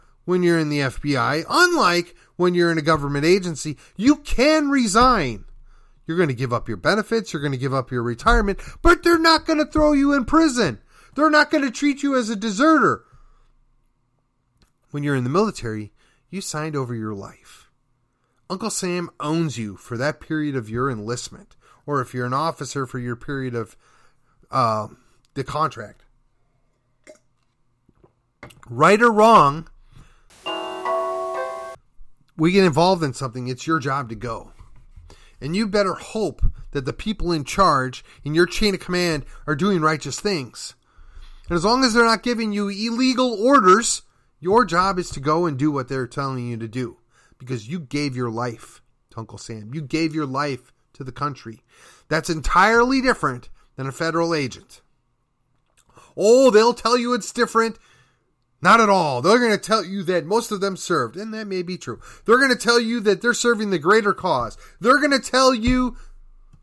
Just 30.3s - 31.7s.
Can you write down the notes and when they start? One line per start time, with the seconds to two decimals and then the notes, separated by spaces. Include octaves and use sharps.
30.46 E3 G#3 A3 F#4 F7
30.85 D3 B3 E5 A#5 B5 C#6
31.34 G3 C5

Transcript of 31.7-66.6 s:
we get involved in something, it's your job to go. And you better hope that the people in charge in your chain of command are doing righteous things. And as long as they're not giving you illegal orders, your job is to go and do what they're telling you to do because you gave your life to Uncle Sam. You gave your life to the country. That's entirely different than a federal agent. Oh, they'll tell you it's different. Not at all. They're going to tell you that most of them served, and that may be true. They're going to tell you that they're serving the greater cause. They're going to tell you